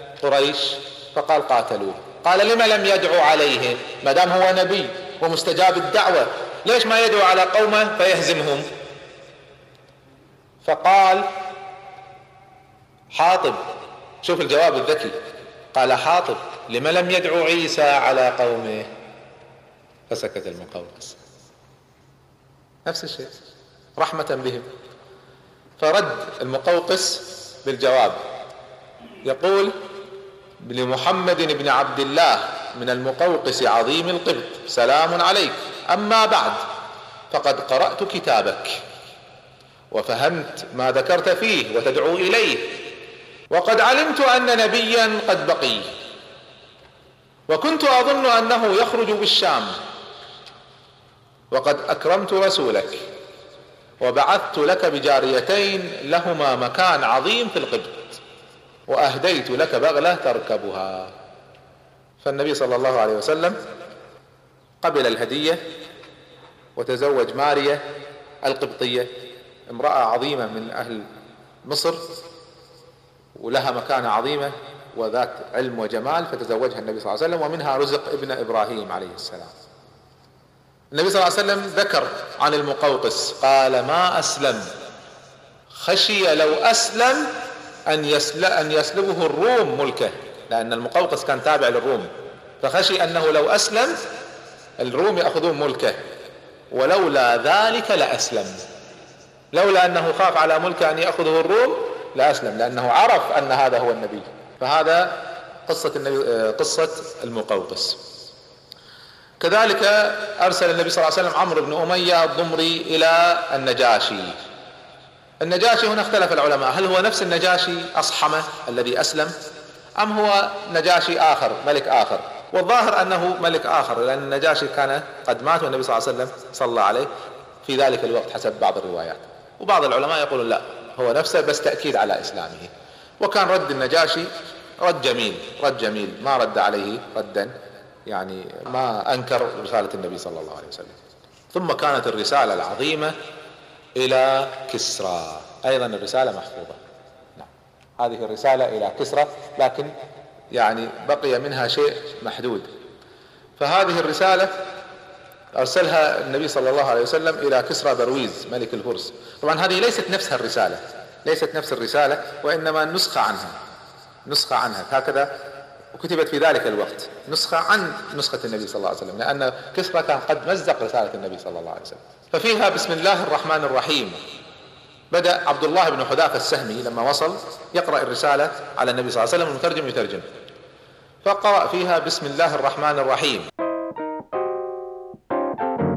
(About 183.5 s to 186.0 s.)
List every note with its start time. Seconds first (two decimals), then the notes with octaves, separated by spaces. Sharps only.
183.59 E4 C5 D#5
183.96 D#4 A#4 A#5
184.33 F#4 G4 C5 D#5
185.30 C#4 D#4 F4 G4 C5
185.58 C4 G4 A4 F5 G5 A5
185.78 F#2 D3 D#3 A#3 C#4 A#4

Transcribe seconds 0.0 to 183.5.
قريش؟ فقال قاتلوه. قال لما لم يدعو عليهم ما دام هو نبي ومستجاب الدعوة ليش ما يدعو على قومه فيهزمهم؟ فقال حاطب. شوف الجواب الذكي. قال حاطب لم لم يدعو عيسى على قومه؟ فسكت المقوقس نفس الشيء. رحمة بهم. فرد المقوقس بالجواب. يقول لمحمد بن عبد الله من المقوقس عظيم القبط. سلام عليك. أما بعد فقد قرأت كتابك وفهمت ما ذكرت فيه وتدعو إليه. وقد علمت أن نبيا قد بقي. وكنت أظن أنه يخرج بالشام. وقد أكرمت رسولك. وبعثت لك بجاريتين لهما مكان عظيم في القبط. وأهديت لك بغلة تركبها. فالنبي صلى الله عليه وسلم قبل الهدية وتزوج ماريه القبطية امرأة عظيمة من أهل مصر ولها مكانة عظيمة وذات علم وجمال فتزوجها النبي صلى الله عليه وسلم ومنها رزق ابن إبراهيم عليه السلام. النبي صلى الله عليه وسلم ذكر عن المقوقس قال ما أسلم. خشي لو أسلم أن يسل أن يسلبه الروم ملكه لأن المقوقس كان تابع للروم. فخشي أنه لو أسلم الروم يأخذون ملكه. ولولا ذلك لأسلم. لولا أنه خاف على ملكه أن يأخذه الروم لأسلم لأنه عرف أن هذا هو النبي. فهذا قصة النبي قصة المقوقس. كذلك أرسل النبي صلى الله عليه وسلم عمرو بن أمية الضمري إلى النجاشي. النجاشي هنا اختلف العلماء. هل هو نفس النجاشي أصحمه الذي أسلم؟ أم هو نجاشي آخر ملك آخر؟ والظاهر أنه ملك آخر لأن النجاشي كان قد مات والنبي صلى الله عليه وسلم صلى عليه في ذلك الوقت حسب بعض الروايات. وبعض العلماء يقولون لا هو نفسه بس تأكيد على إسلامه. وكان رد النجاشي رد جميل رد جميل ما رد عليه ردا يعني ما أنكر رسالة النبي صلى الله عليه وسلم. ثم كانت الرسالة العظيمة إلى كسرى. أيضا الرسالة محفوظة. نعم. هذه الرسالة إلى كسرى لكن يعني بقي منها شيء محدود. فهذه الرسالة أرسلها النبي صلى الله عليه وسلم إلى كسرى برويز ملك الفرس. طبعا هذه ليست نفسها الرسالة. ليست نفس الرسالة وإنما نسخة عنها. نسخة عنها. هكذا وكتبت في ذلك الوقت نسخة عن نسخة النبي صلى الله عليه وسلم لأن كسرى كان قد مزق رسالة النبي صلى الله عليه وسلم. ففيها بسم الله الرحمن الرحيم. بدأ عبد الله بن حذافة السهمي لما وصل يقرأ الرسالة على النبي صلى الله عليه وسلم المترجم يترجم. فقرأ فيها بسم الله الرحمن الرحيم.